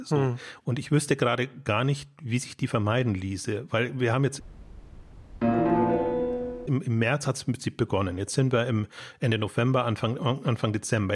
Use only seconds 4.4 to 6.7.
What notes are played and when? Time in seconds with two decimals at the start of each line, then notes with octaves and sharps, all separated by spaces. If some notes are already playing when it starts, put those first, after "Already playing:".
5.41 A#2
5.53 E3
5.65 F3
5.77 B3
5.89 B3